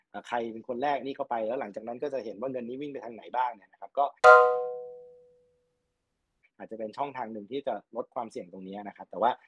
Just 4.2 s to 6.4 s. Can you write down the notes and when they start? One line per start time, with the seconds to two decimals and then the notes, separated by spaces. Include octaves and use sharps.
4.24 B4 D#5 F#5 C6 D#6 F6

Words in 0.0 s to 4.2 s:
ใครเป็นคนแรกนี่เข้าไปแล้วหลังจากนั้นก็จะเห็นว่าเงินนี้วิ่งไปทางไหนบ้างเนี่ยนะครับก็